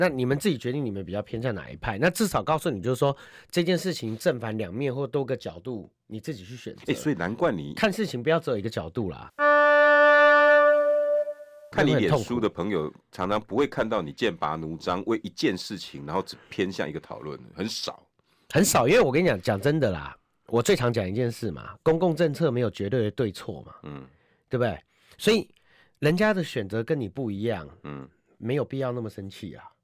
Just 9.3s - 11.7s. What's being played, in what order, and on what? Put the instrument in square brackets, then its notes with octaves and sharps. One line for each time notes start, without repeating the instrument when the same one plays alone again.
[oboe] D4 [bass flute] D5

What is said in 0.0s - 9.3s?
那你们自己决定你们比较偏向哪一派。那至少告诉你，就是说这件事情正反两面或多个角度，你自己去选择。哎，所以难怪你看事情不要只有一个角度啦。